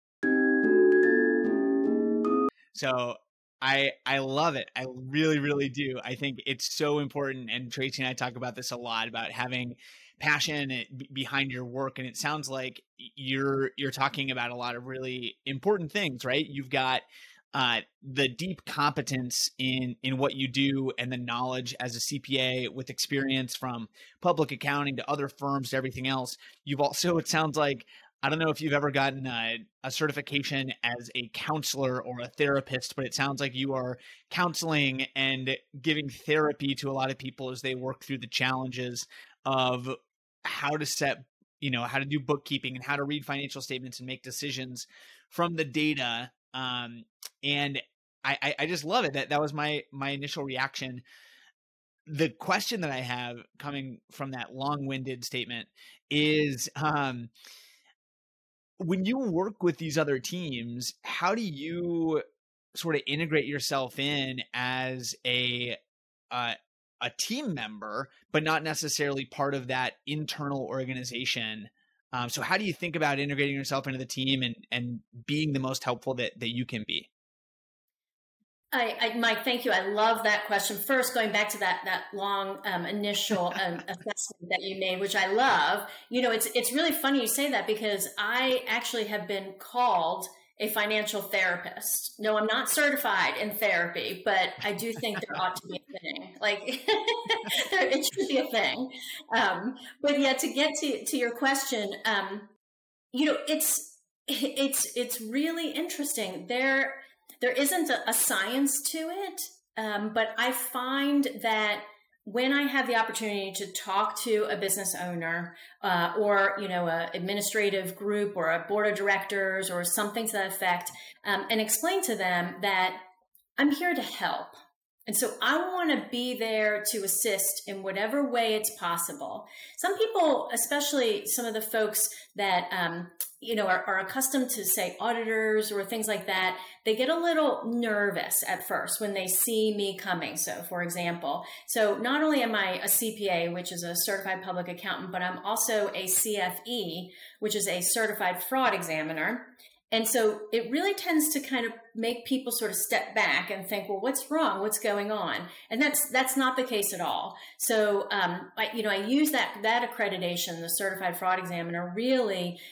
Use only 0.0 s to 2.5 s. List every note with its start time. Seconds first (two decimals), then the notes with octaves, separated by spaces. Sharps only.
0.23 C4 D#4 G4 G#6
0.63 A3 D4 F#4 A4
0.92 G#6
1.03 B3 D4 F4 A4 A6
1.44 A3 C#4 E4 G4
1.84 A#3 D#4 G#4
2.24 C4 E4 G#4 D#6